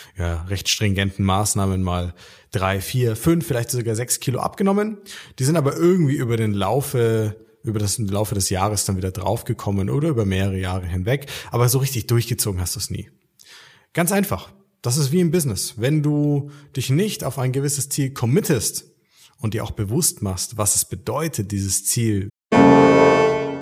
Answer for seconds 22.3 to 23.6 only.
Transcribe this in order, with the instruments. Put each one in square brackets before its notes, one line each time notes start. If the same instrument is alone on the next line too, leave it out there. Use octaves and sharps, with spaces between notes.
[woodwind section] C2 F2 [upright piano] C#3 G3 A#3 [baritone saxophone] A3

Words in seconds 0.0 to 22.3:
ja, recht stringenten Maßnahmen mal drei, vier, fünf, vielleicht sogar sechs Kilo abgenommen. Die sind aber irgendwie über den Laufe über das im Laufe des Jahres dann wieder draufgekommen oder über mehrere Jahre hinweg, aber so richtig durchgezogen hast du es nie. Ganz einfach. Das ist wie im Business. Wenn du dich nicht auf ein gewisses Ziel committest und dir auch bewusst machst, was es bedeutet, dieses Ziel